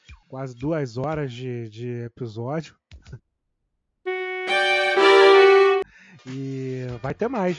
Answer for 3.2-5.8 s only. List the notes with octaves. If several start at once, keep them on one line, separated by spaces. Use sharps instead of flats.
F#4
D5 G5
E4 G4 A#4 D5
F#4